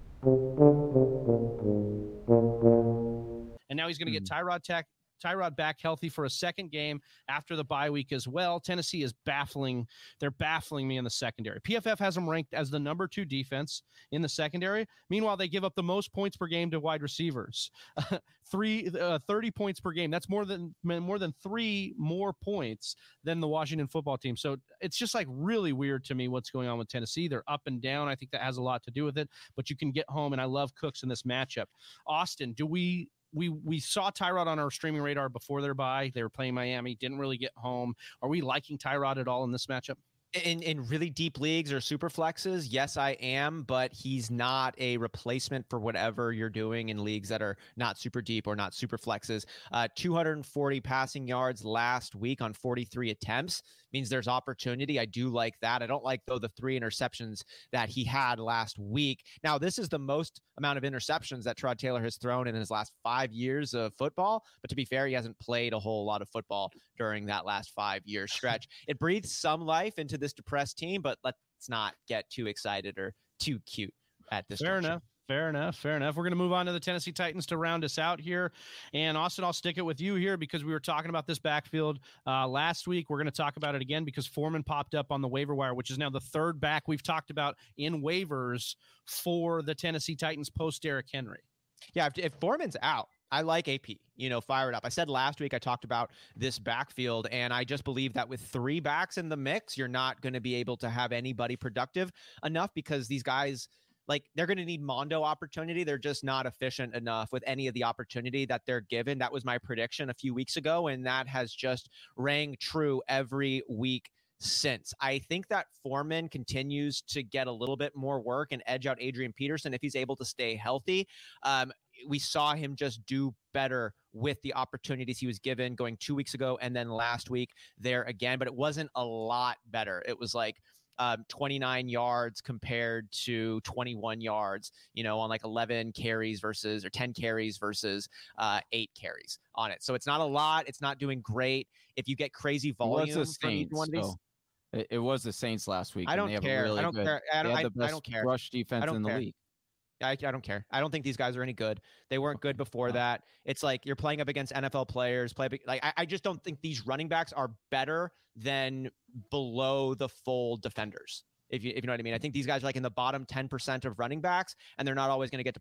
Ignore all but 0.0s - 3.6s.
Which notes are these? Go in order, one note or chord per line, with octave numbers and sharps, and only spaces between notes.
C3
D3
C3
A#2
G#2
A#2
A#2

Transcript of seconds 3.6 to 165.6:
And now he's going to get hmm. Tyrod Tech. Tyrod back healthy for a second game after the bye week as well. Tennessee is baffling. They're baffling me in the secondary. PFF has them ranked as the number two defense in the secondary. Meanwhile, they give up the most points per game to wide receivers. Three, uh, 30 points per game. That's more than more than three more points than the Washington football team. So it's just like really weird to me what's going on with Tennessee. They're up and down. I think that has a lot to do with it. But you can get home, and I love Cooks in this matchup. Austin, do we? We we saw Tyrod on our streaming radar before their bye. They were playing Miami, didn't really get home. Are we liking Tyrod at all in this matchup? In in really deep leagues or super flexes yes i am but he's not a replacement for whatever you're doing in leagues that are not super deep or not super flexes. Uh 240 passing yards last week on 43 attempts means there's opportunity. I do like that. I don't like though the three interceptions that he had last week. Now this is the most amount of interceptions that Tyrod Taylor has thrown in his last five years of football but to be fair he hasn't played a whole lot of football during that last five year stretch. It breathes some life into this depressed team, but let's not get too excited or too cute at this. Fair enough. Fair enough. Fair enough. We're going to move on to the Tennessee Titans to round us out here. And Austin, I'll stick it with you here because we were talking about this backfield uh, last week. We're going to talk about it again because Foreman popped up on the waiver wire, which is now the third back we've talked about in waivers for the Tennessee Titans post Derrick Henry. Yeah, if, if Foreman's out, I like AP, you know, fire it up. I said last week I talked about this backfield, and I just believe that with three backs in the mix, you're not going to be able to have anybody productive enough because these guys, like, they're going to need Mondo opportunity. They're just not efficient enough with any of the opportunity that they're given. That was my prediction a few weeks ago, and that has just rang true every week since. I think that Foreman continues to get a little bit more work and edge out Adrian Peterson if he's able to stay healthy. Um, we saw him just do better with the opportunities he was given going two weeks ago and then last week there again, but it wasn't a lot better. It was like um, 29 yards compared to 21 yards, you know, on like 11 carries versus or 10 carries versus uh, eight carries on it. So it's not a lot. It's not doing great. If you get crazy volume Saints. one of these, so It, it was the Saints last week. I don't they have a care. really I don't good- care. I don't, I, the I don't care. rush defense in the care. league. I, I don't care. I don't think these guys are any good. They weren't good before that. It's like you're playing up against NFL players. Play like I, I just don't think these running backs are better than below the full defenders. If you if you know what I mean, I think these guys are like in the bottom ten percent of running backs, and they're not always going to get to